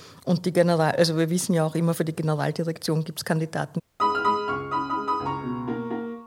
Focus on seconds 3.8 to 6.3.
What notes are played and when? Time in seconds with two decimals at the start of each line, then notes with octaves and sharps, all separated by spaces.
4.00 G#3 B5 D#6
4.15 F6
4.24 G#3 B5 D#6
4.48 C#2 C#6 F6
4.71 C#4 B5 D#6
4.90 B5 D#6
4.96 G#3
5.07 B5 D#6
5.20 C#2
5.26 A#5 C#6
5.43 B2
5.68 A#3
5.90 A#3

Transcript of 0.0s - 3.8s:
und die General, also wir wissen ja auch immer, für die Generaldirektion gibt es Kandidaten,